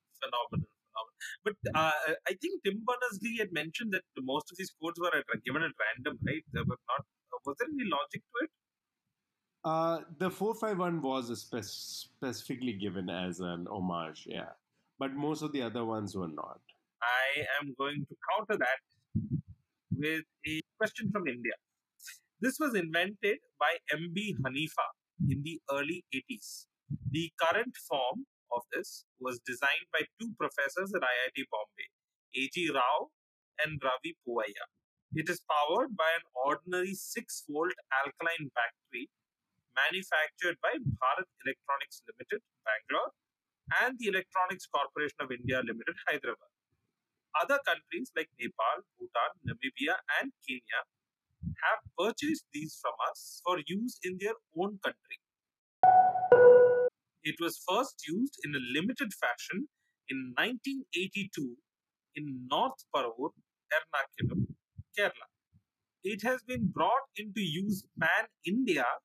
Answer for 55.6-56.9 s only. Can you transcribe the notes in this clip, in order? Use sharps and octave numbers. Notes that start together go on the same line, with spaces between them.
F#5
B4